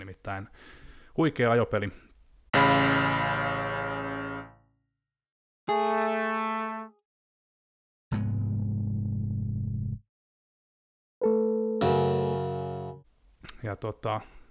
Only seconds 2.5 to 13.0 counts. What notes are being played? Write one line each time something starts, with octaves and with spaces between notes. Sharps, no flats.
A1 C#3 F5 B5
A3 G#4
F1 G#2 G#3 B3
A3 A4 B4
F#2 C#3